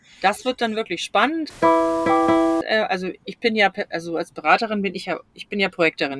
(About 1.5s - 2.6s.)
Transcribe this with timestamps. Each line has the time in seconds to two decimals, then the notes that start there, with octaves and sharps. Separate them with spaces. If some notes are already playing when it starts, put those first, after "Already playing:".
1.62 E4 B4 E5 B5 D6
2.06 E4 B4 E5 G5 D6
2.28 E4